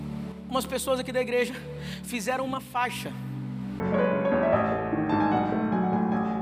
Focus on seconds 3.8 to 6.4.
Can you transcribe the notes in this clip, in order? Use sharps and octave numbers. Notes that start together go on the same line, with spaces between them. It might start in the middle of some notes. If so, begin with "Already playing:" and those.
Already playing: F#1 F#2 A4
G#3 C#5
B4
C#3
C#5
E2
E5
A1 D#5
A3
D#3
G#2 A5
G#5
B1 F#5
A3
F#3 G#5
F#5
A2 G#5
A1 G#5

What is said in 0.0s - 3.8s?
umas pessoas aqui da igreja, fizeram uma faixa.